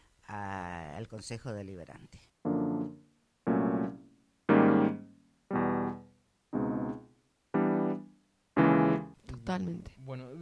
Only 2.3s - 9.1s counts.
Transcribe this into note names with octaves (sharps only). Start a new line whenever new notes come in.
F#2 D3 F3 A#3 D4
C2 A#2 F#3 A3 C#4
G#2 D#3 G3 A#3 C#4
E2 B2 G3
C#2 B2 G#3 C4 D#4
E3 G3 B3 D4
D#2 C#3 E3 G#3 C#4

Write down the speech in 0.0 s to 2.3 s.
a- al Consejo Deliberante.